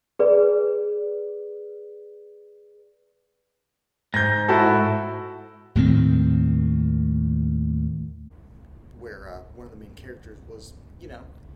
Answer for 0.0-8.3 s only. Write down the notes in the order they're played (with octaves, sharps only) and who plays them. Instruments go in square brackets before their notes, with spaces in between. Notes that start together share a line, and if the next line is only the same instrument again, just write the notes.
[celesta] G#4 B4 D5
[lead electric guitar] G#2 [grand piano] G6 A#6
[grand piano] E4 F#4 A4
[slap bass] D#2 A2 D#3 C4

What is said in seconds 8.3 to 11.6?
where uh, one of the main characters was, you know,